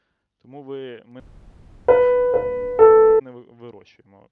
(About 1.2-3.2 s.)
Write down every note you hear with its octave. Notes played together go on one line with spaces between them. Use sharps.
B4
B4
A4